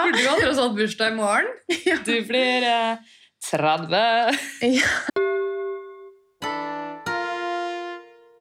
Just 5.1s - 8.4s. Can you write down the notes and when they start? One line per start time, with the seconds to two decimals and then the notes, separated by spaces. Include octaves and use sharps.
5.16 G4
6.42 E3 D4 A4 B5
7.06 F4 A#4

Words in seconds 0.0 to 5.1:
Burde du har tross alt bursdag i morgen. Du blir eh, 30. ja,